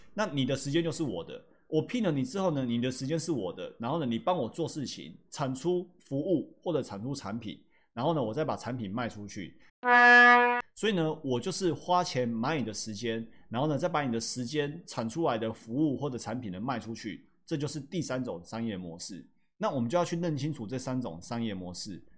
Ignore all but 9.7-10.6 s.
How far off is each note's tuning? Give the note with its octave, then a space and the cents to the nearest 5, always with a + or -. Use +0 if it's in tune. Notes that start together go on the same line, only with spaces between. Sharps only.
B3 -30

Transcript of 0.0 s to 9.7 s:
那你的时间就是我的。我聘了你之后呢，你的时间是我的，然后呢，你帮我做事情，产出服务或者产出产品。然后呢，我再把产品卖出去，